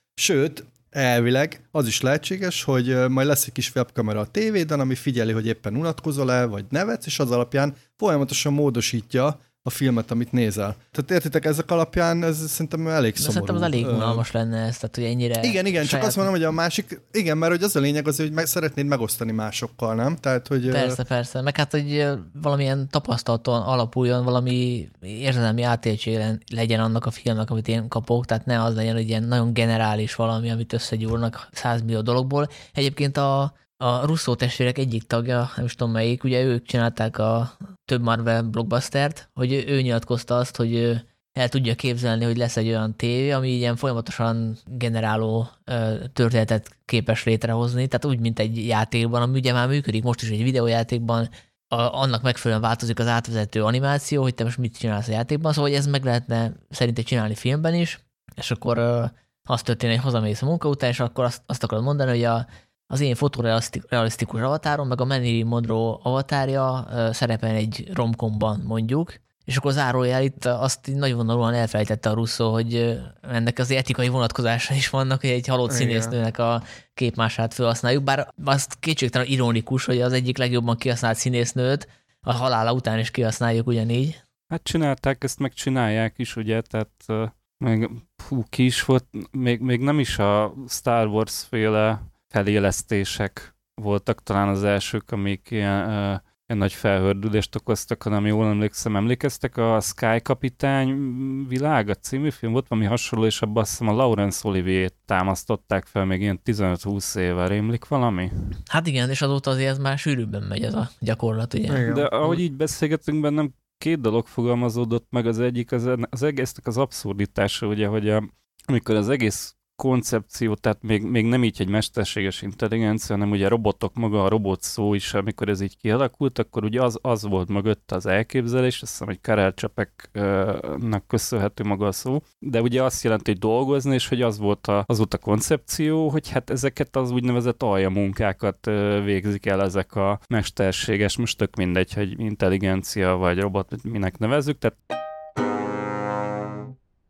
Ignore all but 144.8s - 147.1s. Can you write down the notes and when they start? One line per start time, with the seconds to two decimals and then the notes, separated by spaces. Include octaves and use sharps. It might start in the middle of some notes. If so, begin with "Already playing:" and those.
144.91 D#5 G5
145.37 G#2 C3 B3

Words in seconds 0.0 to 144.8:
sőt, Elvileg az is lehetséges, hogy majd lesz egy kis webkamera a tévéden, ami figyeli, hogy éppen unatkozol-e, vagy nevetsz, és az alapján folyamatosan módosítja a filmet, amit nézel. Tehát értitek, ezek alapján ez szerintem elég szomorú. Szerintem az elég unalmas lenne ez, tehát hogy ennyire... Igen, igen, saját... csak azt mondom, hogy a másik, igen, mert hogy az a lényeg az, hogy meg szeretnéd megosztani másokkal, nem? Tehát, hogy... Persze, persze, meg hát, hogy valamilyen tapasztalaton alapuljon, valami érzelmi átéltség legyen annak a filmnek, amit én kapok, tehát ne az legyen, hogy ilyen nagyon generális valami, amit összegyúrnak százmillió dologból. Egyébként a, a Russo testvérek egyik tagja, nem is tudom melyik, ugye ők csinálták a több Marvel blockbustert, hogy ő nyilatkozta azt, hogy el tudja képzelni, hogy lesz egy olyan tévé, ami ilyen folyamatosan generáló történetet képes létrehozni, tehát úgy, mint egy játékban, ami ugye már működik most is egy videójátékban, a, annak megfelelően változik az átvezető animáció, hogy te most mit csinálsz a játékban, szóval hogy ez meg lehetne szerintem csinálni filmben is, és akkor az történik, hogy hazamész a munka után, és akkor azt, azt akarod mondani, hogy a az én fotorealisztikus avatárom, meg a Manny Monroe avatárja szerepel egy romkomban mondjuk, és akkor zárójel itt azt nagyon vonalúan elfelejtette a Russo, hogy ennek az etikai vonatkozása is vannak, hogy egy halott Igen. színésznőnek a képmását felhasználjuk, bár azt kétségtelen ironikus, hogy az egyik legjobban kihasznált színésznőt a halála után is kihasználjuk ugyanígy. Hát csinálták, ezt meg csinálják is, ugye, tehát meg hú, ki is volt, még, még nem is a Star Wars féle felélesztések voltak talán az elsők, amik ilyen, uh, ilyen nagy felhördülést okoztak, hanem jól emlékszem, emlékeztek a Sky Kapitány világa című film, volt valami hasonló, és abban azt hiszem a Laurence Olivier támasztották fel még ilyen 15-20 éve, rémlik valami? Hát igen, és azóta azért ez már sűrűbben megy ez a gyakorlat, ugye? De ahogy így beszélgetünk bennem, két dolog fogalmazódott meg, az egyik az, az egésznek az abszurditása, ugye, hogy a, amikor az egész koncepció, tehát még, még nem így egy mesterséges intelligencia, hanem ugye robotok maga, a robot szó is, amikor ez így kialakult, akkor ugye az, az volt mögött az elképzelés, azt hiszem, hogy Karel Csepeknek köszönhető maga a szó, de ugye azt jelenti, hogy dolgozni, és hogy az volt a, az volt a koncepció, hogy hát ezeket az úgynevezett aljamunkákat végzik el ezek a mesterséges, most tök mindegy, hogy intelligencia vagy robot, minek nevezzük, tehát